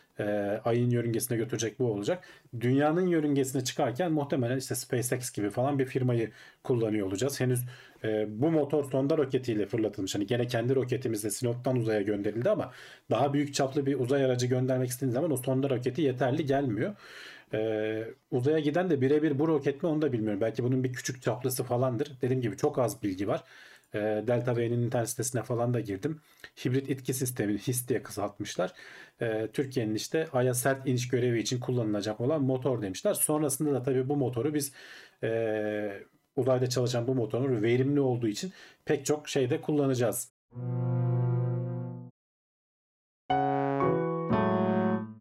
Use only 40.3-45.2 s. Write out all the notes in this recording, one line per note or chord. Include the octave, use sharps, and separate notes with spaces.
B2 F3
C#3 F#5
E3 F#4 C#6
A2 F#3 G#3 A3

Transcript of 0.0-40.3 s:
e, ayın yörüngesine götürecek bu olacak. Dünyanın yörüngesine çıkarken muhtemelen işte SpaceX gibi falan bir firmayı kullanıyor olacağız. Henüz e, bu motor sonda roketiyle fırlatılmış. Hani gene kendi roketimizle Sinop'tan uzaya gönderildi ama daha büyük çaplı bir uzay aracı göndermek istediğiniz zaman o sonda roketi yeterli gelmiyor. Ee, uzaya giden de birebir bu roket mi onu da bilmiyorum. Belki bunun bir küçük çaplısı falandır. Dediğim gibi çok az bilgi var. Ee, Delta V'nin internet sitesine falan da girdim. Hibrit itki sistemi HIS diye kısaltmışlar. Ee, Türkiye'nin işte Ay'a sert iniş görevi için kullanılacak olan motor demişler. Sonrasında da tabii bu motoru biz e, uzayda çalışan bu motorun verimli olduğu için pek çok şeyde kullanacağız.